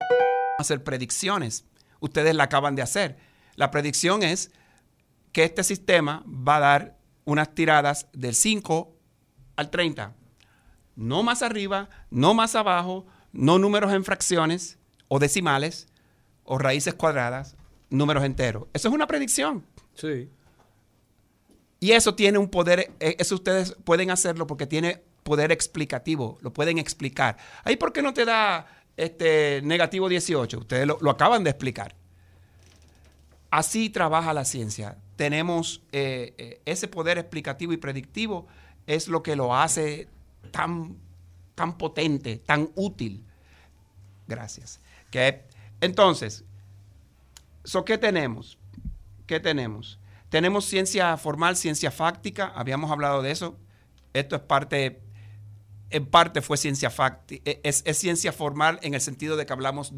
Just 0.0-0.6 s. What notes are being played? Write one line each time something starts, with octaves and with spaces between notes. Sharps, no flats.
F#5
B4
G5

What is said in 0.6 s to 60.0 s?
hacer predicciones. Ustedes la acaban de hacer. La predicción es que este sistema va a dar unas tiradas del 5 al 30. No más arriba, no más abajo, no números en fracciones o decimales o raíces cuadradas, números enteros. Eso es una predicción. Sí. Y eso tiene un poder, eh, eso ustedes pueden hacerlo porque tiene poder explicativo, lo pueden explicar. Ahí, ¿por qué no te da este negativo 18? Ustedes lo, lo acaban de explicar. Así trabaja la ciencia. Tenemos eh, eh, ese poder explicativo y predictivo, es lo que lo hace tan, tan potente, tan útil. Gracias. Que, entonces, so, ¿qué tenemos? ¿Qué tenemos? Tenemos ciencia formal, ciencia fáctica, habíamos hablado de eso. Esto es parte, en parte fue ciencia fáctica, e, es, ciencia formal en el sentido de que hablamos